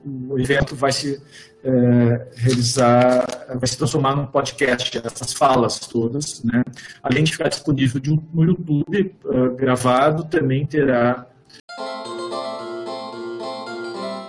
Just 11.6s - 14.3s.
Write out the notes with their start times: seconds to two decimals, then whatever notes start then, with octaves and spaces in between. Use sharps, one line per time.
11.69 F5
11.78 A3 C4
11.86 E5
12.05 A#2 C5
12.19 C5
12.31 A3 C4 D5
12.45 E5
12.59 A#2
12.86 A3 C4
13.13 A#2
13.40 A3 C4
13.67 A#2 F5
13.84 G5
13.94 G3 C4
14.03 E5